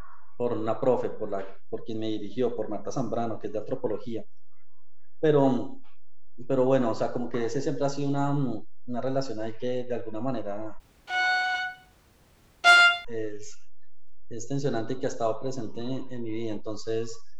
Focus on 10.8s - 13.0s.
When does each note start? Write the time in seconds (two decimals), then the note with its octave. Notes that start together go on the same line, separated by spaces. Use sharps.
11.10 F#5
12.65 F5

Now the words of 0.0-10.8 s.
por una profe, por, la, por quien me dirigió, por Marta Zambrano, que es de antropología. Pero pero bueno, o sea, como que ese siempre ha sido una, una relación ahí que de alguna manera